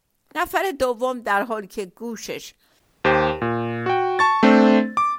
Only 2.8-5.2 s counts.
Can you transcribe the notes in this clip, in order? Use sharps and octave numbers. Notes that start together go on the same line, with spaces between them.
D#2 G4 C5
A#2
F#4 G5
A5 C#6 A6
A3 C4 D4 C5
D6